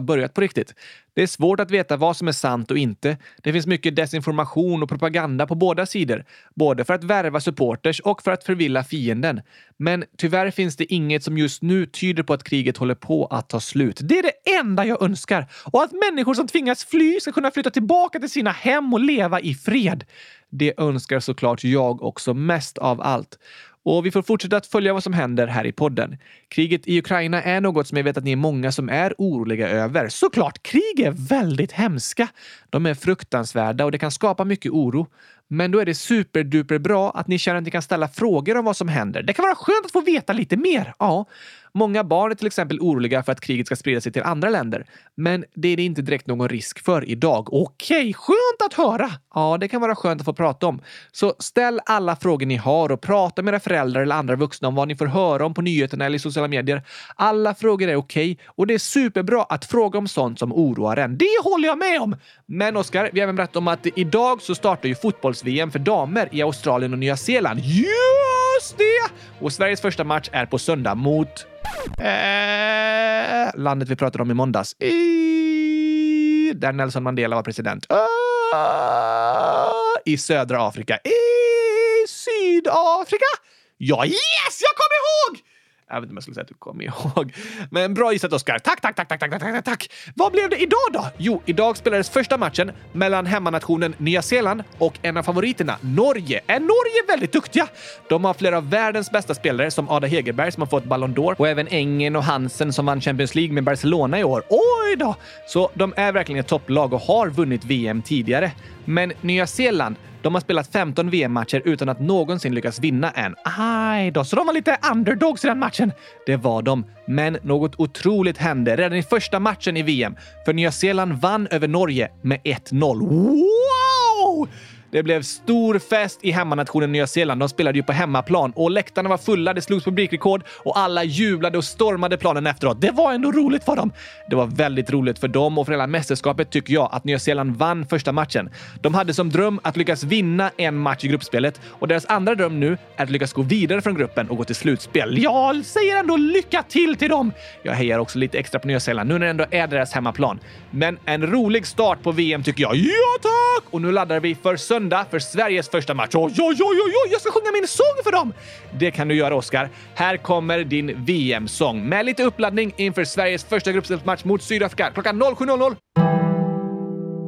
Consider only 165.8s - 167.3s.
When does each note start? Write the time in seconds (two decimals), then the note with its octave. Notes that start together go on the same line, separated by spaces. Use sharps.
165.96 E3 G3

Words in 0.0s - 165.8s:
börjat på riktigt. Det är svårt att veta vad som är sant och inte. Det finns mycket desinformation och propaganda på båda sidor, både för att värva supporters och för att förvilla fienden. Men tyvärr finns det inget som just nu tyder på att kriget håller på att ta slut. Det är det enda jag önskar och att människor som tvingas fly ska kunna flytta tillbaka till sina hem och leva i fred. Det önskar såklart jag också mest av allt. Och vi får fortsätta att följa vad som händer här i podden. Kriget i Ukraina är något som jag vet att ni är många som är oroliga över. Såklart, krig är väldigt hemska. De är fruktansvärda och det kan skapa mycket oro. Men då är det superduper bra att ni känner att ni kan ställa frågor om vad som händer. Det kan vara skönt att få veta lite mer. Ja, Många barn är till exempel oroliga för att kriget ska sprida sig till andra länder, men det är det inte direkt någon risk för idag. Okej, skönt att höra! Ja, det kan vara skönt att få prata om. Så ställ alla frågor ni har och prata med era föräldrar eller andra vuxna om vad ni får höra om på nyheterna eller i sociala medier. Alla frågor är okej och det är superbra att fråga om sånt som oroar en. Det håller jag med om! Men Oskar, vi har även berättat om att idag så startar ju fotbolls-VM för damer i Australien och Nya Zeeland. Just det! Och Sveriges första match är på söndag mot Eh, landet vi pratade om i måndags. I, där Nelson Mandela var president. Uh, I södra Afrika. I Sydafrika. Ja, yes! Jag kommer ihåg! Jag vet inte om jag skulle säga att du kommer ihåg. Men bra gissat Oskar. Tack, tack, tack, tack, tack, tack, tack. Vad blev det idag då? Jo, idag spelades första matchen mellan hemmanationen Nya Zeeland och en av favoriterna, Norge. Är Norge väldigt duktiga? De har flera av världens bästa spelare som Ada Hegerberg som har fått Ballon d'Or och även Engen och Hansen som vann Champions League med Barcelona i år. Oj då! Så de är verkligen ett topplag och har vunnit VM tidigare. Men Nya Zeeland de har spelat 15 VM-matcher utan att någonsin lyckas vinna en. Aj då, så de var lite underdogs i den matchen. Det var de. Men något otroligt hände redan i första matchen i VM. För Nya Zeeland vann över Norge med 1-0. Wow! Det blev stor fest i hemmanationen Nya Zeeland. De spelade ju på hemmaplan och läktarna var fulla, det slogs publikrekord och alla jublade och stormade planen efteråt. Det var ändå roligt för dem. Det var väldigt roligt för dem och för hela mästerskapet tycker jag att Nya Zeeland vann första matchen. De hade som dröm att lyckas vinna en match i gruppspelet och deras andra dröm nu är att lyckas gå vidare från gruppen och gå till slutspel. Jag säger ändå lycka till till dem! Jag hejar också lite extra på Nya Zeeland nu när det ändå är deras hemmaplan. Men en rolig start på VM tycker jag. Ja tack! Och nu laddar vi för söndag för Sveriges första match. Oj, oj, oj, oj, jag ska sjunga min sång för dem! Det kan du göra, Oskar. Här kommer din VM-sång med lite uppladdning inför Sveriges första gruppspelsmatch mot Sydafrika klockan 07.00